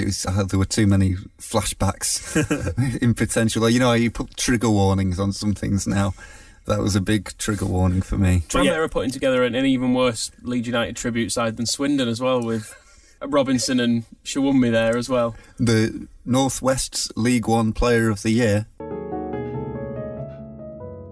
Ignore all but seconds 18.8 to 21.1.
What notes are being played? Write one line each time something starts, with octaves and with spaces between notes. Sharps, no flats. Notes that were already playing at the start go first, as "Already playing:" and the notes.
Already playing: D#2 D#3 A4 C#5
F#3 G#4
D#2 F#4
B2 G#4
C#2 A4
A3 C#5
C#2 D#5
C#3 E5
A3
E3 D#5
F#2 B4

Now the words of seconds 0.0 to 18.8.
It was uh, there were too many flashbacks in potential. You know, you put trigger warnings on some things now that was a big trigger warning for me. Tranmere yeah. are putting together an, an, even worse Leeds United tribute side than Swindon as well, with Robinson and Showunmi there as well. The Northwest's League One Player of the Year.